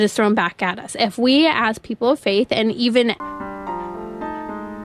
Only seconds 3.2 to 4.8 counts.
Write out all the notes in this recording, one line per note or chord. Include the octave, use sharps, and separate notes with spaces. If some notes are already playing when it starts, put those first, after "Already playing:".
Already playing: G3 D4 C6
G3
F3 A#5
A3
D#4 A5
G#3